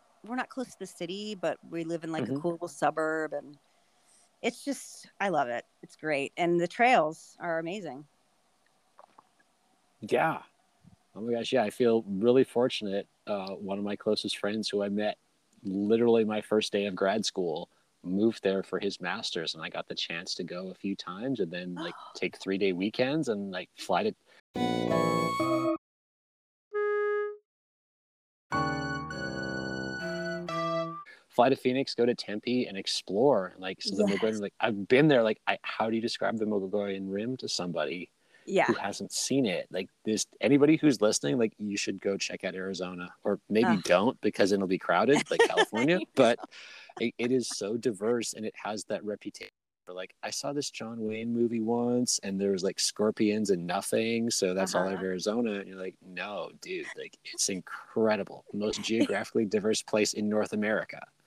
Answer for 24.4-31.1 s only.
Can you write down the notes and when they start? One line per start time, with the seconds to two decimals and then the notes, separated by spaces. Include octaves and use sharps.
24.56 A#1 B3 B4 F#5
24.90 E3 D5 E5 C#6
25.40 C3 E4 D#5
26.74 G#4
28.52 D#2 C#3 D5 C#6 F#6
29.10 C2 C#5 F#6
30.01 F3 E5
30.48 E3 E5 D6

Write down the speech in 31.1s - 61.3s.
fly to Phoenix, go to Tempe and explore like so yes. the like I've been there like I, how do you describe the Mogollon Rim to somebody yeah. who hasn't seen it. Like this, anybody who's listening, like you should go check out Arizona, or maybe don't because it'll be crowded, like California. but it, it is so diverse, and it has that reputation. For like, I saw this John Wayne movie once, and there was like scorpions and nothing, so that's uh-huh. all of Arizona. And you're like, no, dude, like it's incredible, most geographically diverse place in North America.